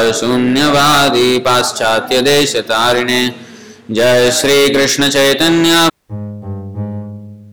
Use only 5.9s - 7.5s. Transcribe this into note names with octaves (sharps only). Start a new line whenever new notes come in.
G#2
G2
G#2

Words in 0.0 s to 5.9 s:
शून्यवादी जय श्री कृष्ण चैतन्य